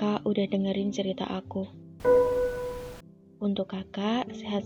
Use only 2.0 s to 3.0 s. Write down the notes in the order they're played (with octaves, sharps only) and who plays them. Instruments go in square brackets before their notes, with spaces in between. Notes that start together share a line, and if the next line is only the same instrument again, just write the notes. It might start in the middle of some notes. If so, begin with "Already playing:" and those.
[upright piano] B4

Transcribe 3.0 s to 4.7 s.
Untuk kakak, sehat